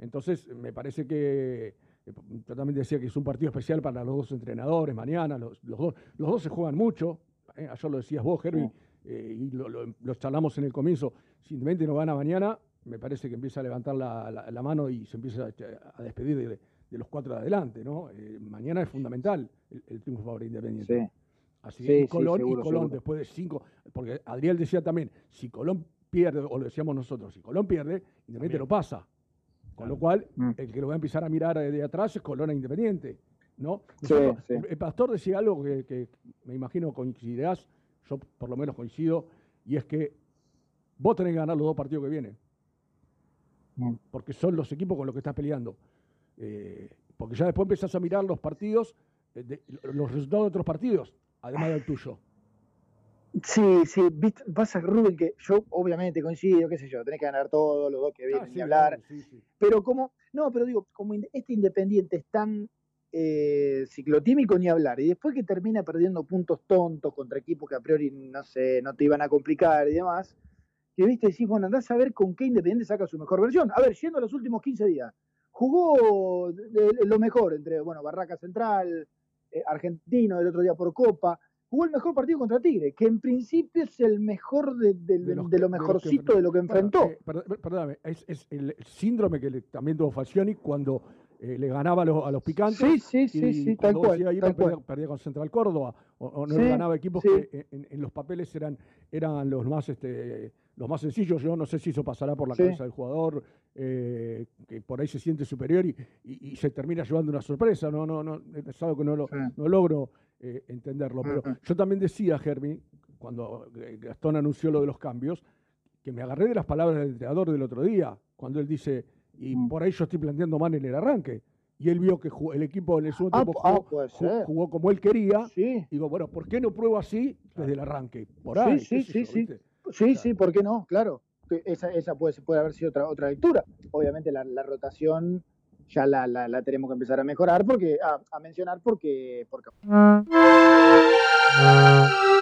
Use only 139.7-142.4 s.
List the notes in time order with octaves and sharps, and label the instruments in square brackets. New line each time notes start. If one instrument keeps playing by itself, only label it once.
[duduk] G#3
[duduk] E4 [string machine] C5 A5 C6
[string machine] A#4 A5
G5 F6
[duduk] C#3
[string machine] G4 E6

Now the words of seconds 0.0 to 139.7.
Entonces, me parece que yo también decía que es un partido especial para los dos entrenadores mañana, los, los dos, los dos se juegan mucho, eh, ayer lo decías vos, Herbie, eh, y lo, lo- lo charlamos en el comienzo, si Independiente no gana mañana, me parece que empieza a levantar la, la- la mano y se empieza a, a despedir de, de los cuatro de adelante, ¿no? Eh, mañana es fundamental el, el triunfo de Independiente. Sí. Así Sí, que y sí, Colón, y seguro, Colón seguro. después de cinco, porque Adriel decía también, si Colón pierde, o lo decíamos nosotros, si Colón pierde, Independiente lo pasa. Con lo cual, Mm. el que lo va a empezar a mirar de atrás es Colón e Independiente. ¿no? Sí, Nosotros- sí. El, el pastor decía algo que, que me imagino coincidirás, yo por lo menos coincido, y es que vos tenés que ganar los dos partidos que vienen. Mm. Porque son los equipos con los que estás peleando. Eh, porque ya después empezás a mirar los partidos, eh, de- los resultados de otros partidos, además del tuyo. Sí, sí, viste, pasa Rubén que yo obviamente coincido, qué sé yo, tenés que ganar todos los dos que vienen Ah, sí, ni hablar. claro, sí, sí. Pero como, no, pero digo, como este Independiente es tan eh, ciclotímico ni hablar, y después que termina perdiendo puntos tontos contra equipos que a priori, no sé, no te iban a complicar y demás, que viste, decís, bueno, andás a ver con qué Independiente saca su mejor versión. A ver, yendo a los últimos 15 días, jugó de- de lo mejor entre, bueno, Barraca Central, eh, argentino, el otro día por Copa. Jugó el mejor partido contra Tigre, que en principio es el mejor de, lo mejorcito de lo que enfrentó. Eh, perd- per- perdóname, es, es el síndrome que le- también tuvo Falcioni cuando eh, le ganaba a los, a los picantes. Sí, sí, y sí, sí, cuando tal cual, se iba a ir, tal perdía, cual. perdía con Central Córdoba o, o no Sí, le ganaba equipos sí. que en, en los papeles eran, eran los más este, los más sencillos. Yo no sé si eso pasará por la Sí. cabeza del jugador, eh, que por ahí se siente superior y, y- y se termina llevando una sorpresa. No, no, no, es algo que no, lo, no logro eh, entenderlo. Pero yo también decía, Germi, cuando Gastón anunció lo de los cambios, que me agarré de las palabras del entrenador del otro día, cuando él dice, y por ahí yo estoy planteando mal en el arranque. Y él vio que jugó- el equipo en el segundo Ah, tiempo ah, jugó, jugó como él quería. Sí. Digo, bueno, ¿por qué no pruebo así desde el arranque? Por ahí. sí, sí, sí, yo, sí. Sí, sí, ¿por qué no? Claro. Esa, esa puede, puede haber sido otra, otra lectura. Obviamente la, la rotación ya la, la- la tenemos que empezar a mejorar, porque a, a mencionar porque, porque,